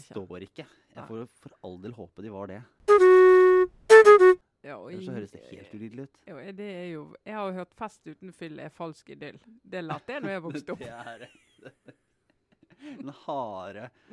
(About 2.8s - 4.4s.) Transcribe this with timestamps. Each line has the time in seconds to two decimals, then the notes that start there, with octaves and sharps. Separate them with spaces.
2.88 G#4
2.99 F#4
3.90 A4
4.05 G#4
4.19 F#4